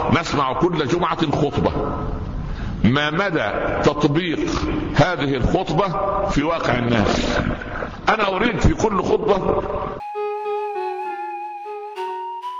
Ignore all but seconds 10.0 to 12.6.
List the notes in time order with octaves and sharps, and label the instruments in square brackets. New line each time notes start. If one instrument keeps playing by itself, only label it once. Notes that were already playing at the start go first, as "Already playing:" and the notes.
Already playing: [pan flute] G#5
[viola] G#4
G#4
F#4
F4
G#4
[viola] F#4 [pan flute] A#5
[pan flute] B5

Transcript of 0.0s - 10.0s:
نسمع كل جمعة خطبة. ما مدى تطبيق هذه الخطبة في واقع الناس؟ أنا أريد في كل خطبة